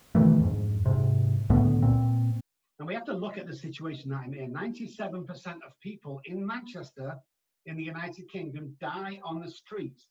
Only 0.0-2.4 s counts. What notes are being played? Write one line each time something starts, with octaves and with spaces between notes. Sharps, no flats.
B2 D#3 E3 A3
F2 G#2
G#2 C3
C#2 A2 D3 B3
A#2 C4